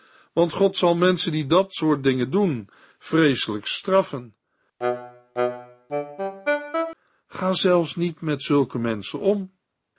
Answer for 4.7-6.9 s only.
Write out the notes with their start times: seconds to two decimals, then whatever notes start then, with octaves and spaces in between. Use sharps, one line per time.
4.82 B2
5.37 B2
5.91 D3
6.19 G3
6.47 D4
6.74 E4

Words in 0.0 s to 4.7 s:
Want God zal mensen die dat soort dingen doen, vreselijk straffen.